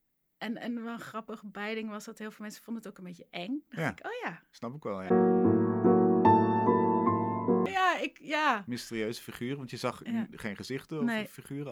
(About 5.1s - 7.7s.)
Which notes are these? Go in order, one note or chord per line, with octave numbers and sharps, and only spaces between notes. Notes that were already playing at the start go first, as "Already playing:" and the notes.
Already playing: A2 F#3 A#3
A2
F#3 A#3
A2 A5
F#3 A#3 B5
A2 C6
F#3 A#3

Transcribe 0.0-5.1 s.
en, en een grappige bijding was dat heel veel mensen vonden het ook een beetje eng. Dan ja, ik, oh ja. Snap ik wel, ja.